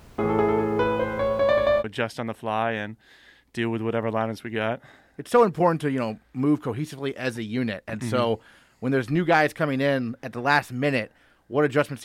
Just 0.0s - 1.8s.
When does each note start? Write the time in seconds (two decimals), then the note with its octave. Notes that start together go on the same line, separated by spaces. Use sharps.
0.18 A2 E3 G#4
0.29 A4
0.39 G#4
0.49 A4
0.58 G#4
0.79 B4
0.99 C5
1.19 C#5
1.39 C#5
1.49 D5
1.57 C#5
1.67 D5